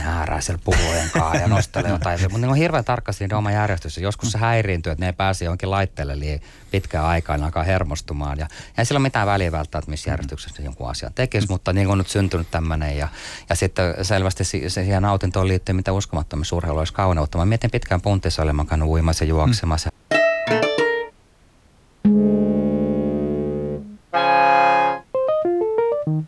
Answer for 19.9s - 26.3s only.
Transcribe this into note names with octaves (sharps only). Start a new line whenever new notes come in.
D#5 E5
A#2 A3
D5
A#4
D2 G#3
C#3 F3 G#5
C5
D#5
F4
A4
A#4
D5
D#3